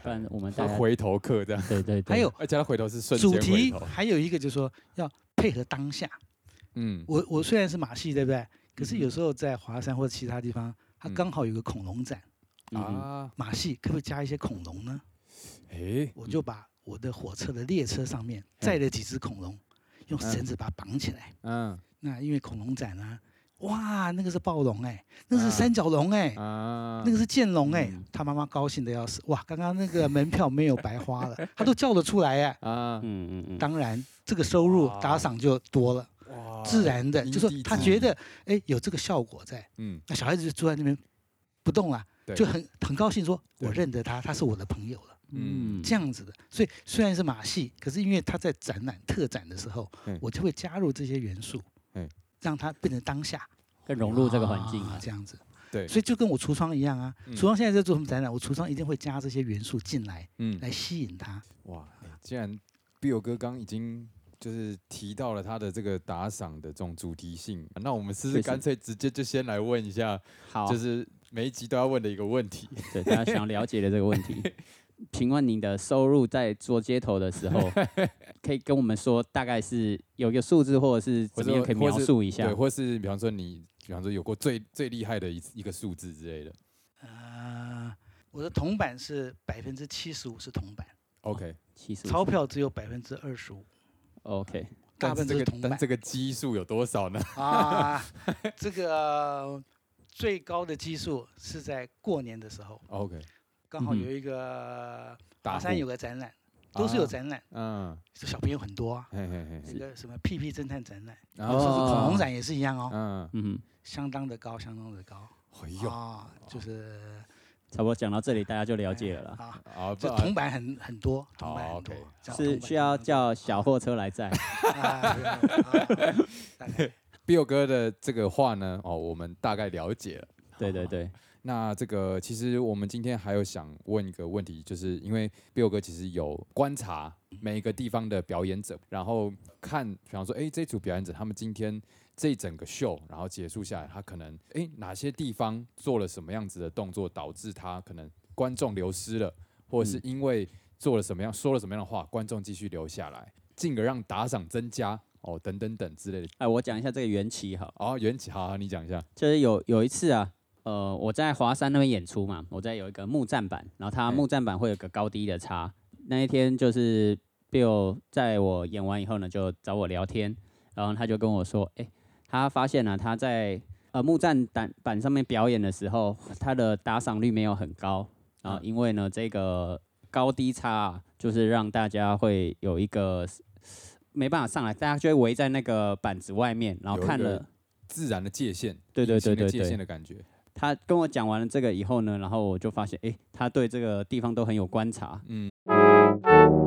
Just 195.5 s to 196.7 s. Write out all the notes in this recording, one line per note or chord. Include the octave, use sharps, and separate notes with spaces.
G#2 F#3 E4 G#4
D#2 D#3 F#3 F#4 A4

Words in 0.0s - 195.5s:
不然，我们大家回头客这样，对对对，还有而且他回头是瞬间回主题头，还有一个就是说要配合当下。嗯。我我虽然是马戏，对不对？可是有时候在华山或者其他地方，它嗯刚好有个恐龙展，嗯。啊，马戏可不可以加一些恐龙呢？诶，我就把我的火车的列车上面载了几只恐龙，用绳子把它绑起来。嗯。那因为恐龙展啊，哇，那个是暴龙哎、那个是三角龙哎、啊，那个是剑龙哎、嗯。他妈妈高兴的要死，哇，刚刚那个门票没有白花了， 他都叫得出来哎、啊，嗯嗯嗯，当然，这个收入打赏就多了，哇自然的，就说他觉得哎有这个效果在，嗯，那小孩子就坐在那边不动了，对就很很高兴说，我认得他，他是我的朋友了。嗯。嗯这样子的，所以虽然是马戏，可是因为他在展览特展的时候嗯，我就会加入这些元素嗯，让它变成当下，更融入这个环境啊，啊这样子。对，所以就跟我橱窗一样啊，嗯。橱窗现在在做什么展览，我橱窗一定会加这些元素进来，嗯。来吸引他。哇，欸既然 Bill 哥刚已经 就是提到了他的这个打赏的这种主题性，那我们是不是干脆直接就先来问一下，好，就是每一集都要问的一个问题？对大家想了解的这个问题。请问你的收入在做街头的时候，可以跟我们说大概是有一个数字，或者是怎么样可以描述一下对，？或是比方说你，比方说有过最最厉害的一一个数字之类的。呃，我的铜板是百分之七十五是铜板，OK，七十五钞票只有百分之二十五，OK，大部分但这个但这个基数有多少呢？啊。这个 最高的基数是在过年的时候，OK，刚好嗯有一个大华山有个展览，都是有展览，嗯，小朋友很多啊。嘿嘿嘿，那个什么屁屁侦探展览，然有时候是恐龙展也是一样哦，嗯，嗯。相当的高，相当的高。哎呦，啊，就是哼，差不多讲到这里，大家就了解了啦。啊，这铜板很很多，铜板好很多，OK，是需要叫小货车来载，Bill 哥的这个话呢，哦，我们大概。了解了。对对对，那这个其实我们今天还有想问一个问题，就是因为 Bill 哥其实有观察每一个地方的表演者，然后 看，比方说，哎，这组表演者他们今天这整个秀，然后结束下来，他可能哎哪些地方做了什么样子的动作，导致他可能观众流失了，或者是因为做了什么样说了什么样的话，观众继续留下来，进而让打赏增加哦，等等等之类的。哎，我讲一下这个缘起哈，哦，缘起，好好，你讲一下。就是有有一次啊，呃，我在华山那边演出嘛，我在有一个木栈板，然后它嗯木栈板会有个高低的差。那一天就是 Bill 在我演完以后呢，就找我聊天，然后他就跟我说，哎、他发现呢、他在呃木栈板板上面表演的时候，他的打赏率没有很高，啊因为呢这个高低差、啊，就是让大家会有一个没办法上来，大家就会围在那个板子外面，然后看了。自然的界限，对对对对对限的感觉。他跟我讲完了这个以后呢，然后我就发现，诶，他对这个地方都很有观察，嗯。